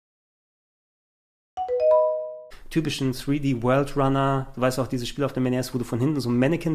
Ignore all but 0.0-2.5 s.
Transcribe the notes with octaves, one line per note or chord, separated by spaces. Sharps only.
F#5
B4
D#5
B5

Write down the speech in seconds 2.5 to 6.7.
typischen 3D World Runner. Du weißt auch dieses Spiel auf dem NES, wo du von hinten so ein Mannequin